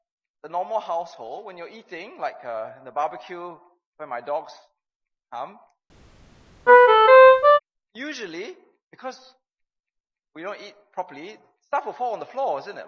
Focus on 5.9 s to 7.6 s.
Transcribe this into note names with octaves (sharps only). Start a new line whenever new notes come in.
B4
A4
C5
D5